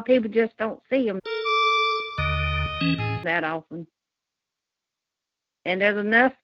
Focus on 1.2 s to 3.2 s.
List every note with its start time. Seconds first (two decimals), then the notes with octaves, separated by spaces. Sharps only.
1.26 A4 A#4
1.45 D6
2.18 D#2 D3 D#5
2.81 E3 C#4
2.99 A2 G#4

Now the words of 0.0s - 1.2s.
people just don't see them